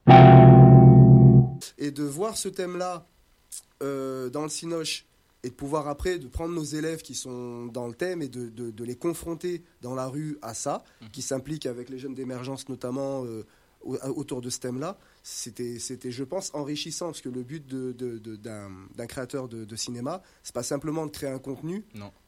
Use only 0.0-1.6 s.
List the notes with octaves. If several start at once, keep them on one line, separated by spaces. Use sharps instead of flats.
C#2 C3 F3 F#4 E5 G5